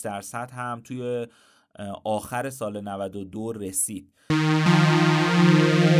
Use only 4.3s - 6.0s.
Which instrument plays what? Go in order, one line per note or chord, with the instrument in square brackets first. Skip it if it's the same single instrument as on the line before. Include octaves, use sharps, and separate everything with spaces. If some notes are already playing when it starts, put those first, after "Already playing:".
Already playing: [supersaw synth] D#3
F3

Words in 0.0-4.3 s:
درصد هم توی آخر سال 92 رسید.